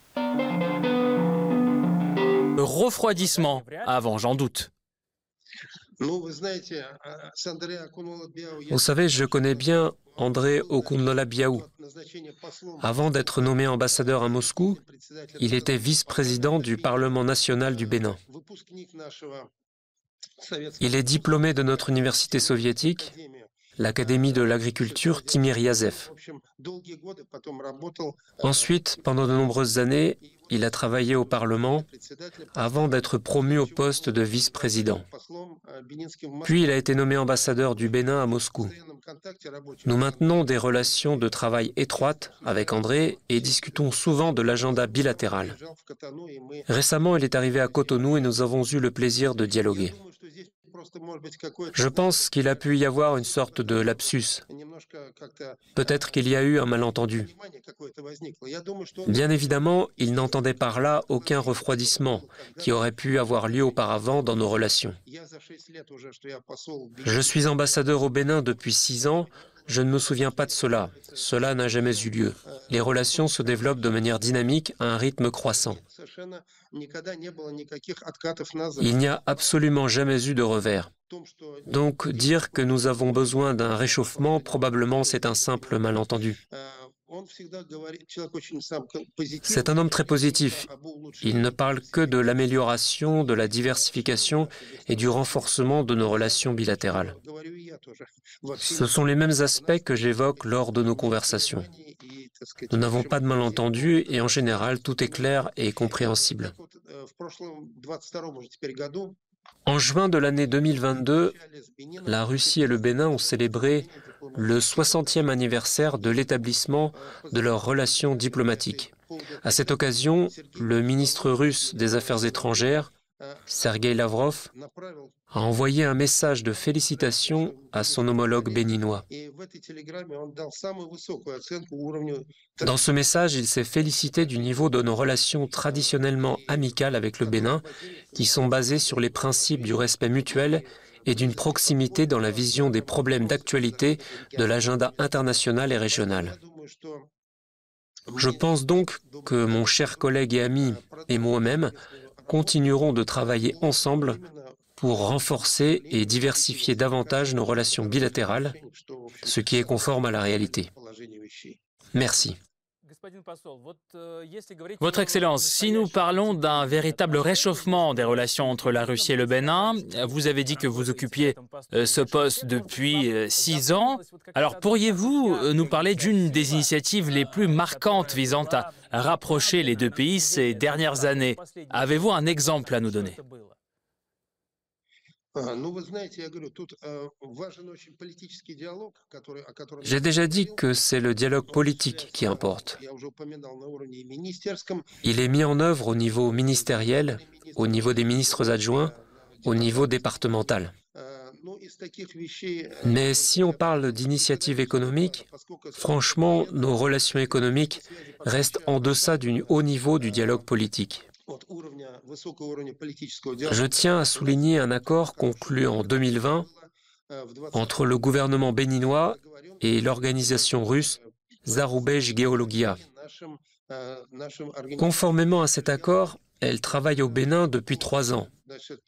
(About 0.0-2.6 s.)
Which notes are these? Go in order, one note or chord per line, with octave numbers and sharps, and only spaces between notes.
B3 D5
D3
C5
F3
C5
D3
B3 B4
D3
F3
D3
B3
D3
F3
D3
B3 G4
D3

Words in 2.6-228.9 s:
refroidissement avant? J'en doute. Vous savez, je connais bien André Okunlola Biaou. Avant d'être nommé ambassadeur à Moscou, il était vice-président du Parlement national du Bénin. Il est diplômé de notre université soviétique, l'Académie de l'agriculture Timir Yazev. Ensuite, pendant de nombreuses années, il a travaillé au Parlement avant d'être promu au poste de vice-président. Puis il a été nommé ambassadeur du Bénin à Moscou. Nous maintenons des relations de travail étroites avec André et discutons souvent de l'agenda bilatéral. Récemment, il est arrivé à Cotonou et nous avons eu le plaisir de dialoguer. Je pense qu'il a pu y avoir une sorte de lapsus. Peut-être qu'il y a eu un malentendu. Bien évidemment, il n'entend par là aucun refroidissement qui aurait pu avoir lieu auparavant dans nos relations. Je suis ambassadeur au Bénin depuis six ans. Je ne me souviens pas de cela. Cela n'a jamais eu lieu. Les relations se développent de manière dynamique à un rythme croissant. Il n'y a absolument jamais eu de revers. Donc dire que nous avons besoin d'un réchauffement, probablement c'est un simple malentendu. C'est un homme très positif. Il ne parle que de l'amélioration, de la diversification et du renforcement de nos relations bilatérales. Ce sont les mêmes aspects que j'évoque lors de nos conversations. Nous n'avons pas de malentendu et en général tout est clair et compréhensible. En juin de l'année 2022, la Russie et le Bénin ont célébré le 60e anniversaire de l'établissement de leurs relations diplomatiques. À cette occasion, le ministre russe des Affaires étrangères Sergei Lavrov a envoyé un message de félicitations à son homologue béninois. Dans ce message, il s'est félicité du niveau de nos relations traditionnellement amicales avec le Bénin, qui sont basées sur les principes du respect mutuel et d'une proximité dans la vision des problèmes d'actualité de l'agenda international et régional. Je pense donc que mon cher collègue et ami et moi-même continuerons de travailler ensemble pour renforcer et diversifier davantage nos relations bilatérales, ce qui est conforme à la réalité. Merci. Votre Excellence, si nous parlons d'un véritable réchauffement des relations entre la Russie et le Bénin, vous avez dit que vous occupiez euh, ce poste depuis euh, six ans. Alors pourriez-vous euh, nous parler d'une des initiatives les plus marquantes visant à rapprocher les deux pays ces dernières années? Avez-vous un exemple à nous donner? J'ai déjà dit que c'est le dialogue politique qui importe. Il est mis en œuvre au niveau ministériel, au niveau des ministres adjoints, au niveau départemental. Mais si on parle d'initiative économique, franchement, nos relations économiques restent en deçà du haut niveau du dialogue politique. Je tiens à souligner un accord conclu en 2020 entre le gouvernement béninois et l'organisation russe Zarubej Geologia. Conformément à cet accord, elle travaille au Bénin depuis trois ans.